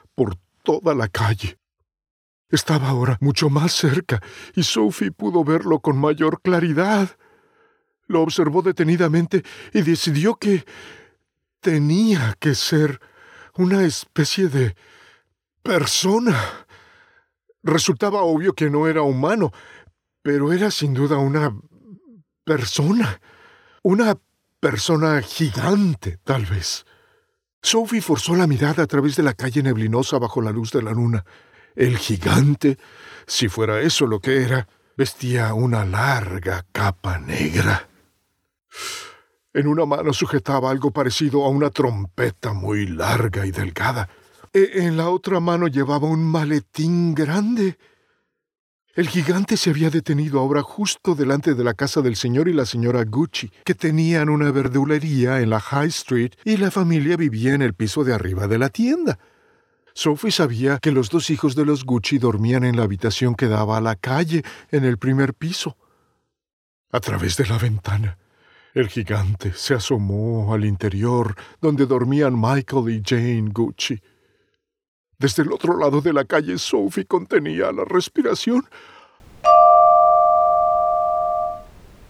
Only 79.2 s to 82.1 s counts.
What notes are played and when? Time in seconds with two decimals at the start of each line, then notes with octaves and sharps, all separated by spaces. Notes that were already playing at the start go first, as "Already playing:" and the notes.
79.44 D#5 F5 D6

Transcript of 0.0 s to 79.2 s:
por toda la calle. Estaba ahora mucho más cerca y Sophie pudo verlo con mayor claridad. Lo observó detenidamente y decidió que tenía que ser una especie de persona. Resultaba obvio que no era humano, pero era sin duda una persona. Una persona gigante, tal vez. Sophie forzó la mirada a través de la calle neblinosa bajo la luz de la luna. El gigante, si fuera eso lo que era, vestía una larga capa negra. En una mano sujetaba algo parecido a una trompeta muy larga y delgada. E en la otra mano llevaba un maletín grande. El gigante se había detenido ahora justo delante de la casa del señor y la señora Gucci, que tenían una verdulería en la High Street y la familia vivía en el piso de arriba de la tienda. Sophie sabía que los dos hijos de los Gucci dormían en la habitación que daba a la calle, en el primer piso. A través de la ventana, el gigante se asomó al interior donde dormían Michael y Jane Gucci. Desde el otro lado de la calle, Sophie contenía la respiración